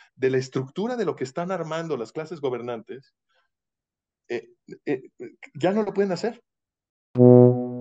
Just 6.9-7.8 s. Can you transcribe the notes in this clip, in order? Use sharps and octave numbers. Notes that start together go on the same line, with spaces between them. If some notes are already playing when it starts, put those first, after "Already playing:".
B2